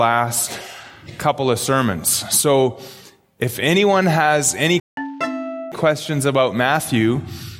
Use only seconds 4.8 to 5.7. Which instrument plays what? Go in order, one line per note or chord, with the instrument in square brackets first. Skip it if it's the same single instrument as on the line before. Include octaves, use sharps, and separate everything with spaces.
[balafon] C#4
[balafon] C4 D#4 [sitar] E5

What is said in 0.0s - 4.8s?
last couple of sermons. So if anyone has any